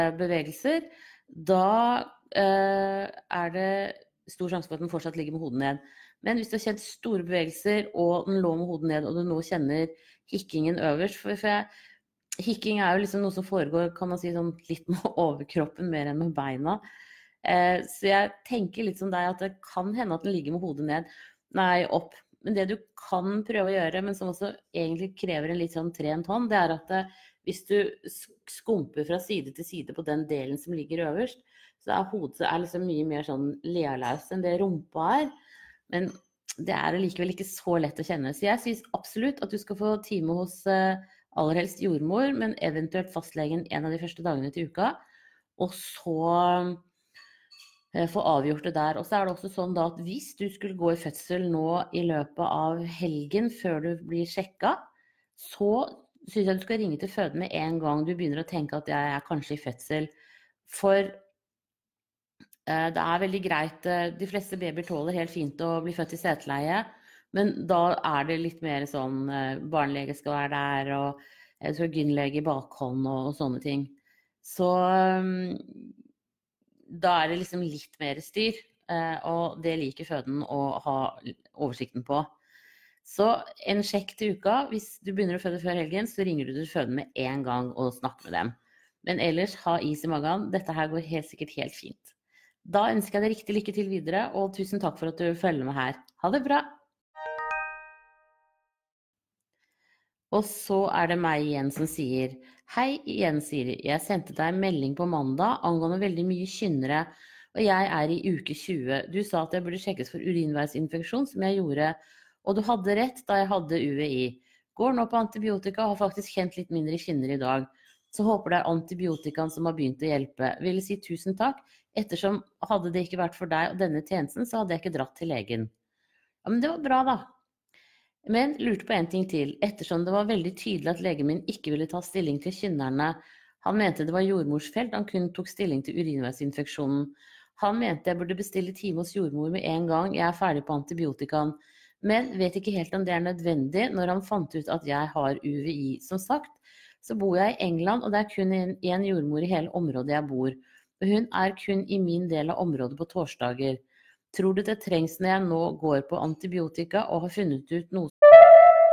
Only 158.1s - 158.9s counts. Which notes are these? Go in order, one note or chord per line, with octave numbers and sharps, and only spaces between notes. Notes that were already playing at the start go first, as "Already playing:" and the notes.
D5
E5
F5
E5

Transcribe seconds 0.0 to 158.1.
bevegelser, da er det stor sjanse for at den fortsatt ligger med hodet ned. Men hvis du har kjent store bevegelser, og den lå med hodet ned, og du nå kjenner hikkingen øverst for, for jeg, Hikking er jo liksom noe som foregår kan man si, sånn litt med overkroppen mer enn med beina. Eh, så jeg tenker litt som deg at det kan hende at den ligger med hodet ned. Nei, opp. Men det du kan prøve å gjøre, men som også egentlig krever en litt sånn trent hånd, det er at det, hvis du skumper fra side til side på den delen som ligger øverst, så er hodet er liksom mye mer sånn lealaust enn det rumpa er. Men det er likevel ikke så lett å kjenne. Så jeg syns absolutt at du skal få time hos uh, aller helst jordmor, men eventuelt fastlegen en av de første dagene til uka. Og så uh, få avgjort det der. Og så er det også sånn da at hvis du skulle gå i fødsel nå i løpet av helgen før du blir sjekka, så syns jeg du skal ringe til føden med en gang du begynner å tenke at jeg er kanskje i fødsel. For Eh, det er veldig greit. Eh, de fleste babyer tåler helt fint å bli født i seteleie, men da er det litt mer sånn eh, barnelege skal være der, og jeg tror gynlege i bakhånd og, og, sånne ting. Så da er det liksom litt mer styr, og det liker føden å ha oversikten på. Så en sjekk til uka. Hvis du begynner å føde før helgen, så ringer du til føden med en gang og snakker med dem. Men ellers, ha is i magen. Dette her går helt sikkert helt fint. Da ønsker jeg deg riktig lykke til videre, og tusen takk for at du følger med her. Ha det bra! Og så er det meg igjen som sier Hei igjen, Siri. Jeg sendte deg en melding på mandag angående veldig mye kynnere, og jeg er i uke 20. Du sa at jeg burde sjekkes for urinveisinfeksjon, som jeg gjorde, og du hadde rett da jeg hadde UVI. Går nå på antibiotika og har faktisk kjent litt mindre kynner i dag. Så håper det er antibiotikaen som har begynt å hjelpe. Vil si tusen takk, ettersom hadde det ikke vært for deg og denne tjenesten, så hadde jeg ikke dratt til legen. Ja, men det var bra, da. Men lurte på en ting til. Ettersom det var veldig tydelig at legen min ikke ville ta stilling til kynnerne. Han mente det var jordmorsfelt, han kun tok stilling til urinveisinfeksjonen. Han mente jeg burde bestille time hos jordmor med en gang jeg er ferdig på antibiotikaen. Men vet ikke helt om det er nødvendig når han fant ut at jeg har UVI. Som sagt, så bor jeg i England, og det er kun én jordmor i hele området jeg bor. Og hun er kun i min del av området på torsdager. Tror du det trengs når jeg nå går på antibiotika og har funnet ut noe